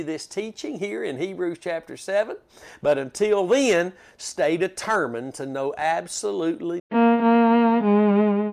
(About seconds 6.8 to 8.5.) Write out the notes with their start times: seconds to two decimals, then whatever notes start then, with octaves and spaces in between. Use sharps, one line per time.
6.92 A#3
7.22 A#3
7.83 G#3